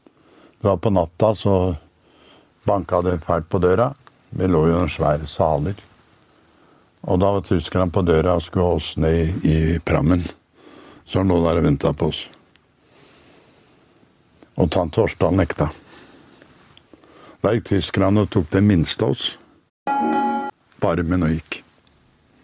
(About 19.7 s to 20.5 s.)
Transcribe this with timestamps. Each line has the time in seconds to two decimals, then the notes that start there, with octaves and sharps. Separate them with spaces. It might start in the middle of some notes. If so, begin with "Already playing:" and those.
19.87 C#4
20.00 A#3 D#4 F#4
20.13 C#4